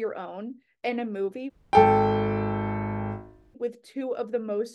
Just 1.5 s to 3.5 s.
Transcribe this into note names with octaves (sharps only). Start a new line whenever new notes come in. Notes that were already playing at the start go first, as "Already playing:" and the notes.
G#1 A4 G5